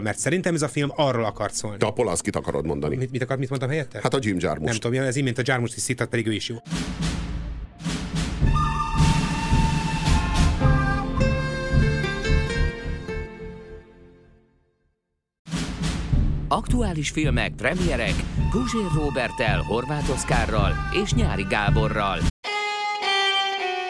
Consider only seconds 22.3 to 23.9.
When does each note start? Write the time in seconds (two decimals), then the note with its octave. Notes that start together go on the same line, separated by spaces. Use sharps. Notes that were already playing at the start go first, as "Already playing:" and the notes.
22.44 G#4
23.02 G4
23.59 F#4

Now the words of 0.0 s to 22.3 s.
Mert szerintem ez a film arról akart szólni. Te a Polanskit akarod mondani. Mit, mit akart, mit mondtam helyette? Hát a Jim Jarmusch. nem tudom, ez imént a Jarmusch is szittat, pedig ő is jó. Aktuális filmek, premierek, Puzsér Robertel, Horváth Oszkárral és Nyári Gáborral.